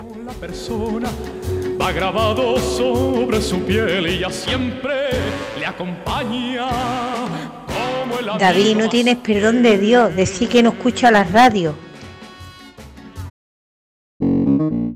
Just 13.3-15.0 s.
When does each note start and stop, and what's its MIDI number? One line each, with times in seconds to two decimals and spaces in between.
14.21 14.45 30
14.46 14.56 37
14.59 14.66 51
14.71 14.88 34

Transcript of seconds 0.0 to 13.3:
La persona va grabado sobre su piel y ya siempre le acompaña como el David, no tienes perdón de Dios, decir que no escucha la radio.